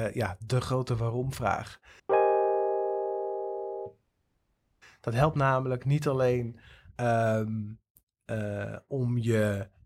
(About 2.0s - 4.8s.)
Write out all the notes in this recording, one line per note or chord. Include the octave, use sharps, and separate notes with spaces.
G4 A#4 C5 D#5 G#5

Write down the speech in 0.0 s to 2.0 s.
ja, de grote waarom-vraag.